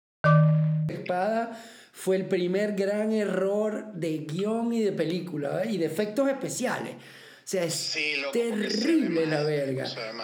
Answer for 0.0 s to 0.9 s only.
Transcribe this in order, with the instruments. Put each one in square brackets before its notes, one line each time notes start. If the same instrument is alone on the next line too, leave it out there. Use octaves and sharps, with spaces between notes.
[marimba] D#3 D5 D6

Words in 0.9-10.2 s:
espada fue el primer gran error de guion y de película ¿eh? y de efectos especiales. O sea, es terrible la verga.